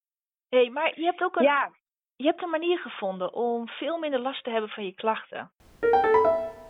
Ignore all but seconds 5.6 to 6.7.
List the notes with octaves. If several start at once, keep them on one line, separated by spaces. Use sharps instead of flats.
A#4
G5
A4
B5
E5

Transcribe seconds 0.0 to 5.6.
Hé, hey, maar je hebt ook een, ja. je hebt een manier gevonden om veel minder last te hebben van je klachten.